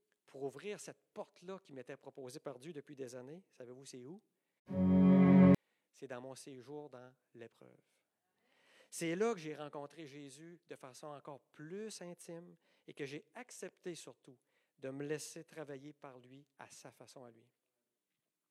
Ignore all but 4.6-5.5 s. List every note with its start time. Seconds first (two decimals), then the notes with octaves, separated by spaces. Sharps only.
4.72 F#2 C#3 F#3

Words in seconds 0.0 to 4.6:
pour ouvrir cette porte-là qui m'était proposée par Dieu depuis des années, savez-vous c'est où?